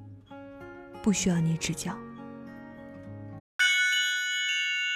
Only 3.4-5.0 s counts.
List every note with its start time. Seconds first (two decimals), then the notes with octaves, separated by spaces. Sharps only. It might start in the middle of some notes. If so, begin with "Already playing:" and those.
3.59 F#6 G6 A6 C#7 F#7
3.92 F#6 F#7
4.49 F7